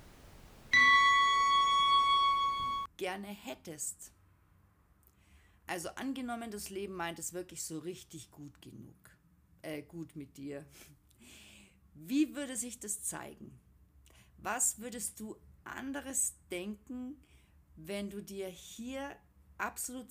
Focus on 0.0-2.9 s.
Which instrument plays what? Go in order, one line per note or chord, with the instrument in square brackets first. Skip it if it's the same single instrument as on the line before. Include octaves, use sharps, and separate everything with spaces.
[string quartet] C#6 [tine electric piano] B6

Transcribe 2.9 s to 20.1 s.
gerne hättest. Also angenommen, das Leben meint es wirklich so richtig gut genug, äh, gut mit dir. Wie würde sich das zeigen? Was würdest du anderes denken, wenn du dir hier absolut